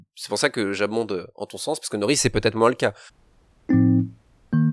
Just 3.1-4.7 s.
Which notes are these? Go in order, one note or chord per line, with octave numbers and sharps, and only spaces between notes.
A2 F3 C4 D#4
D#3 A#3